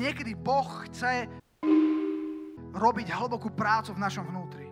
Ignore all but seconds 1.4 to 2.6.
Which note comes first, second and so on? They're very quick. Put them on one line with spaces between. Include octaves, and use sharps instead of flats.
D#4 G4 E4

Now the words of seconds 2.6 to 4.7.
robiť hlbokú prácu v našom vnútri.